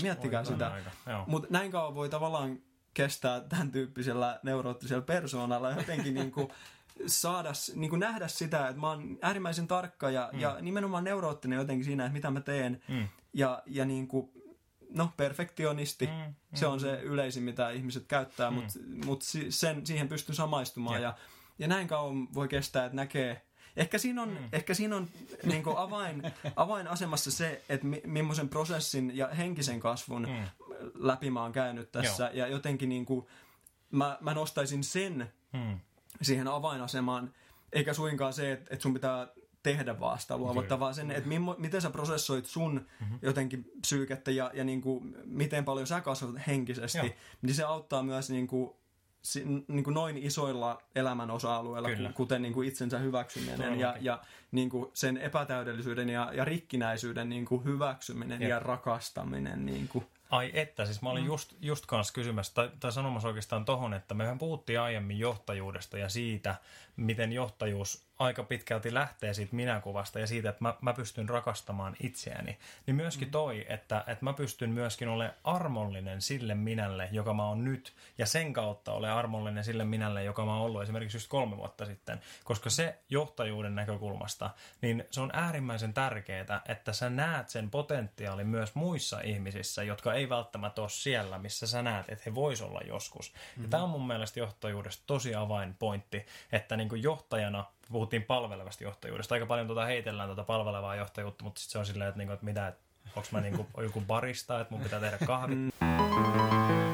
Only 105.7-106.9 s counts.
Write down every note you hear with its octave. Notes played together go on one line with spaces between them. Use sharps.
E2
G#3 B5
C6
A2
C6
A2 B5
A2 C6
E3